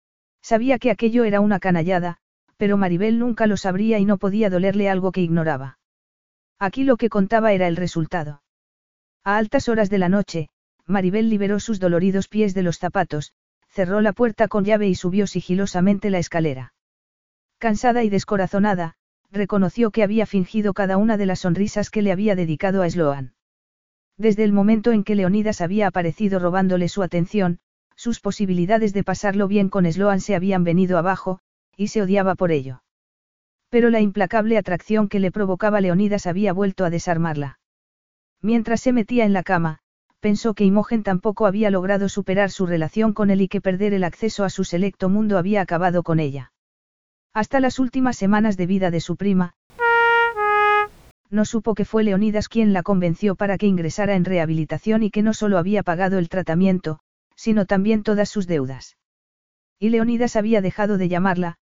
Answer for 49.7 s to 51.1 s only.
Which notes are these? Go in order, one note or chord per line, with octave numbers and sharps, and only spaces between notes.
A#4
G#4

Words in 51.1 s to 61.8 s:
no supo que fue Leonidas quien la convenció para que ingresara en rehabilitación y que no solo había pagado el tratamiento, sino también todas sus deudas. Y Leonidas había dejado de llamarla,